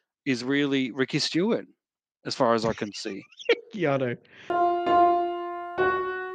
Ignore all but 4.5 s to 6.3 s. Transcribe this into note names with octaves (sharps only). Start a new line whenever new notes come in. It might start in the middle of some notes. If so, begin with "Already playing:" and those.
Already playing: F4
F4
F#4